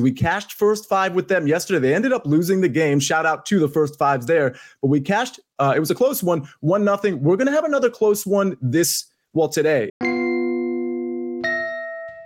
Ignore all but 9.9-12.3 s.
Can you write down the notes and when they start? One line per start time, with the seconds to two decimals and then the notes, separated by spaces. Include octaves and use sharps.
10.01 B3 F4 C7
11.44 E5 A#6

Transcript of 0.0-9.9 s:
We cashed first five with them yesterday. They ended up losing the game. Shout out to the first fives there. But we cashed, uh, it was a close one, one nothing. We're going to have another close one this, well, today.